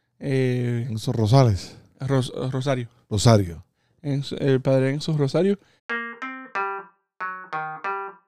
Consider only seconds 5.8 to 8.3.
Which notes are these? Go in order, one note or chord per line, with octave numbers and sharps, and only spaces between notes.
A#3
C4
G3
F#3
D#3
G3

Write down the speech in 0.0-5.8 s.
eh, Enzo Rosales. Ros- Rosario. Rosario. Enzo- el padre Enzo Rosario.